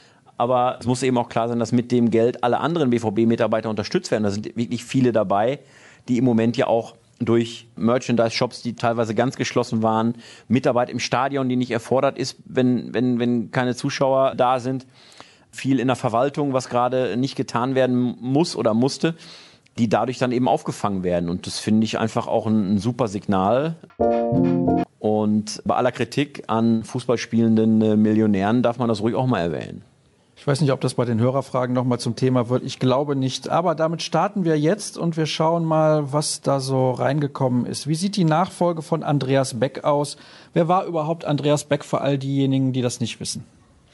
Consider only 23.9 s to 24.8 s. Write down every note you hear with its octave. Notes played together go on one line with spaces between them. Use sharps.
A#3 F4 A#4 D5 F5
C3 F3 C4
F3 C4 D#4 A#4 F5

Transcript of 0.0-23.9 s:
aber es muss eben auch klar sein, dass mit dem Geld alle anderen BVB-Mitarbeiter unterstützt werden. Da sind wirklich viele dabei, die im Moment ja auch durch Merchandise-Shops, die teilweise ganz geschlossen waren, Mitarbeit im Stadion, die nicht erfordert ist, wenn, wenn, wenn keine Zuschauer da sind, viel in der Verwaltung, was gerade nicht getan werden muss oder musste die dadurch dann eben aufgefangen werden. Und das finde ich einfach auch ein, ein, super Signal.